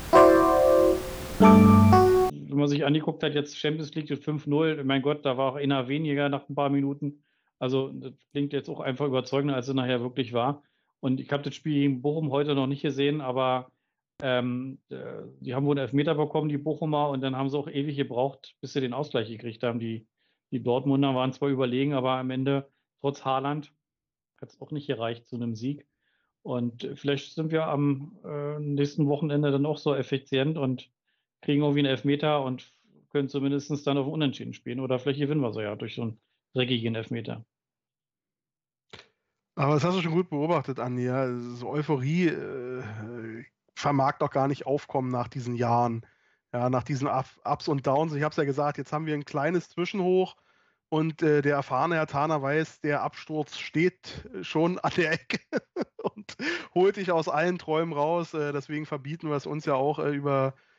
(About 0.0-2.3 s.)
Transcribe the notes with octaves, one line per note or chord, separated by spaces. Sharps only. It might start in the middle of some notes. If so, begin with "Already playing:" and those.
E4 F#4 C5 D5
G2 A3 A4 D6
F#4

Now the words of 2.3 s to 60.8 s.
wenn man sich angeguckt hat, jetzt Champions League 5-0, mein Gott, da war auch einer weniger nach ein paar Minuten. Also das klingt jetzt auch einfach überzeugender, als es nachher wirklich war. Und ich habe das Spiel gegen Bochum heute noch nicht gesehen, aber ähm, äh, die haben wohl einen Elfmeter bekommen, die Bochumer, und dann haben sie auch ewig gebraucht, bis sie den Ausgleich gekriegt haben. Die, die Dortmunder waren zwar überlegen, aber am Ende, trotz Haaland, hat es auch nicht gereicht zu einem Sieg. Und vielleicht sind wir am äh, nächsten Wochenende dann auch so effizient und kriegen irgendwie einen Elfmeter und können zumindest dann auf Unentschieden spielen. Oder vielleicht gewinnen wir so ja durch so einen dreckigen Elfmeter. Aber das hast du schon gut beobachtet, Andi. So Euphorie äh, vermag doch gar nicht aufkommen nach diesen Jahren. Ja, nach diesen Ups und Downs. Ich habe es ja gesagt, jetzt haben wir ein kleines Zwischenhoch und äh, der erfahrene Herr Tana weiß, der Absturz steht schon an der Ecke und holt dich aus allen Träumen raus. Äh, deswegen verbieten wir es uns ja auch äh, über